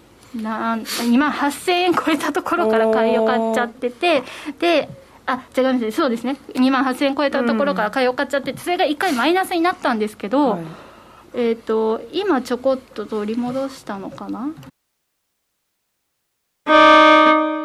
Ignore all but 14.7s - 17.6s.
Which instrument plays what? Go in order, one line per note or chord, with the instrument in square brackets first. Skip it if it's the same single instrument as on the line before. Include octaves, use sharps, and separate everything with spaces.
[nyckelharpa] D#4 D5